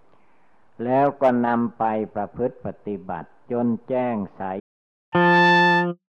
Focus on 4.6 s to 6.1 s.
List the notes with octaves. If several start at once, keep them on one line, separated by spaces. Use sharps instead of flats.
F3 A5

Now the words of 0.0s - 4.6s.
แล้วก็นำไปประพฤติปฏิบัติจนแจ้งใส